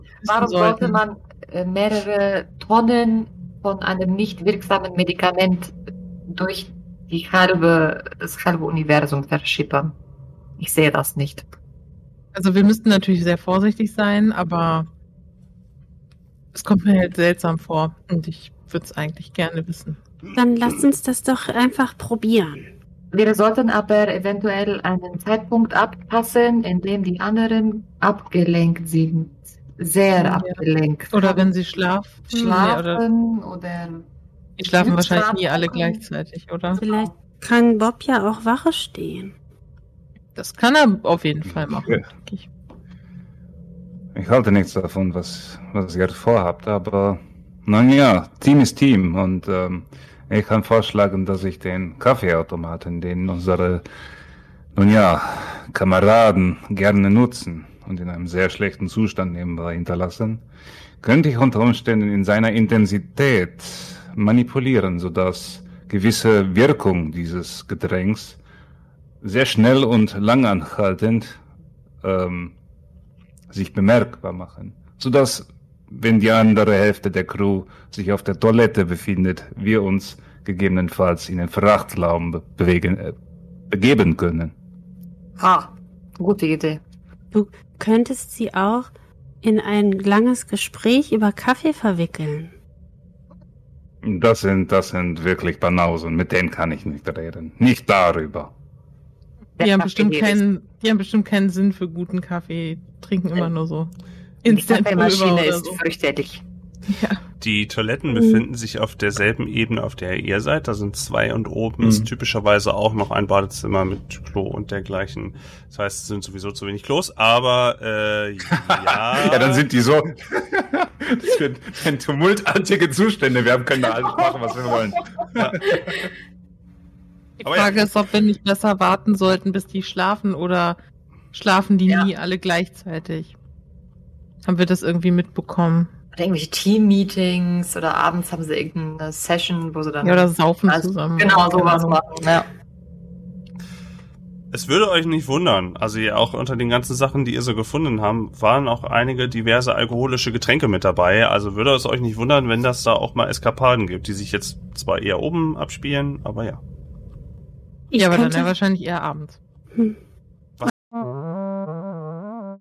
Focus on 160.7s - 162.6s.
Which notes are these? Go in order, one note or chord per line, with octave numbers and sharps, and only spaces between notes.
A#3
B2
C#3
E3
G3
D#3
E3
G3
E3
D#3
E3
G#3
A#3
G3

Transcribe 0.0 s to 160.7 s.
Warum sollten. sollte man äh, mehrere Tonnen von einem nicht wirksamen Medikament durch die halbe, das halbe Universum verschippern? Ich sehe das nicht. Also wir müssten natürlich sehr vorsichtig sein, aber es kommt mir halt seltsam vor und ich würde es eigentlich gerne wissen. Dann lass uns das doch einfach probieren. Wir sollten aber eventuell einen Zeitpunkt abpassen, in dem die anderen abgelenkt sind. Sehr Ja. abgelenkt. Oder wenn sie schlafen. Nee, oder schlafen oder, die schlafen wahrscheinlich nie Schlafen alle gleichzeitig, oder? Vielleicht kann Bob ja auch Wache stehen. Das kann er auf jeden Fall machen. Ich. ich halte nichts davon, was, was ihr vorhabt, aber nun ja, Team ist Team und ähm, ich kann vorschlagen, dass ich den Kaffeeautomaten, den unsere, nun ja, Kameraden gerne nutzen und in einem sehr schlechten Zustand nebenbei hinterlassen, könnte ich unter Umständen in seiner Intensität manipulieren, sodass gewisse Wirkung dieses Getränks sehr schnell und langanhaltend ähm, sich bemerkbar machen, sodass, wenn die andere Hälfte der Crew sich auf der Toilette befindet, wir uns gegebenenfalls in den Frachtraum be bewegen, äh, begeben können. ha, gute Idee. Du könntest sie auch in ein langes Gespräch über Kaffee verwickeln. Das sind, das sind wirklich Banausen, mit denen kann ich nicht reden. Nicht darüber. Die haben, bestimmt keinen, die haben bestimmt keinen Sinn für guten Kaffee, trinken immer nur so. Die Instant Kaffeemaschine oder ist so. fürchterlich. Ja. Die Toiletten Mhm. befinden sich auf derselben Ebene, auf der ihr seid. Da sind zwei und oben Mhm. ist typischerweise auch noch ein Badezimmer mit Klo und dergleichen. Das heißt, es sind sowieso zu wenig Klos, aber äh, ja. Ja, dann sind die so. das wird ein tumultartige Zustände. Wir können da alles machen, was wir wollen. Die Aber ja. Frage ist, ob wir nicht besser warten sollten, bis die schlafen oder schlafen die Ja. nie alle gleichzeitig? Haben wir das irgendwie mitbekommen? Oder irgendwelche Team-Meetings oder abends haben sie irgendeine Session, wo sie dann Ja, oder saufen Also, zusammen. genau sowas Ahnung. machen. Ja. Es würde euch nicht wundern. Also ja, auch unter den ganzen Sachen, die ihr so gefunden habt, waren auch einige diverse alkoholische Getränke mit dabei. Also würde es euch nicht wundern, wenn das da auch mal Eskapaden gibt, die sich jetzt zwar eher oben abspielen, aber ja. Ich ja, aber könnte, dann ja wahrscheinlich eher abends. Was